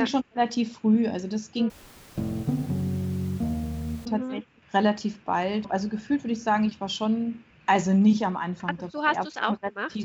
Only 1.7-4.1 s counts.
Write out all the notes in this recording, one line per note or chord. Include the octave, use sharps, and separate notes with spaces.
F1 A2
D3 B3 C4
F#2 C#3 F#3
D#2 A#3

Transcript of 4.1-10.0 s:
tatsächlich relativ bald. Also gefühlt würde ich sagen, ich war schon also nicht am Anfang. Also du hast es auch gemacht?